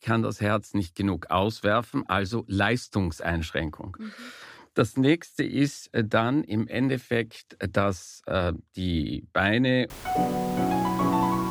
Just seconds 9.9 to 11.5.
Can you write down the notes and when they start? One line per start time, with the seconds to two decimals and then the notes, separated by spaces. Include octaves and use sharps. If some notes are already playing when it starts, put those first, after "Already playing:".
10.05 F#5
10.15 D3 F#3 B3 D4
10.57 B2 F#3 C#4 E4 F#5
10.71 G#5
10.85 B5
10.99 B2 F#3 C#4 E4 C#6
11.12 A5
11.23 B5
11.32 C#6